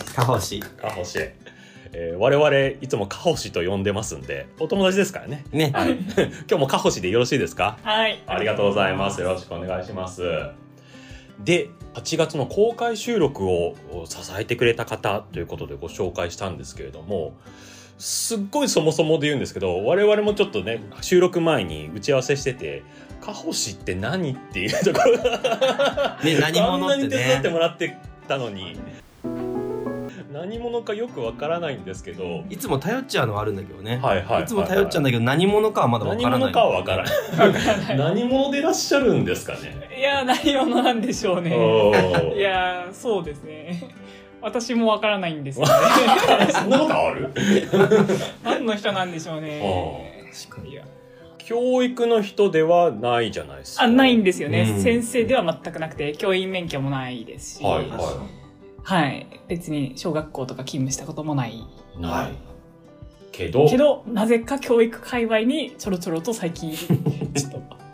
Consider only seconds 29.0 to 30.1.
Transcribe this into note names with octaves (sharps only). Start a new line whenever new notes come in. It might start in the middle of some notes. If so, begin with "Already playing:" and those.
B2 E4
F#4
B2 G#4
A4
B2 C#5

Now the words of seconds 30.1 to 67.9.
何者かよくわからないんですけど、いつも頼っちゃうのはあるんだけどね、はいはいはいはいいつも頼っちゃうんだけど何者かはまだわからない何者かはわからない。何者でいらっしゃるんですかね。いや、何者なんでしょうね。いや、そうですね。私もわからないんですよね。そんなことある？何の人なんでしょうね。確かに教育の人ではないじゃないですか。あ、ないんですよね、うん先生では全くなくて、教員免許もないですし、はいははい別に小学校とか勤務したこともない。い。ない。けど、けど、なぜか教育界隈にちょろちょろと最近、 ちょっと、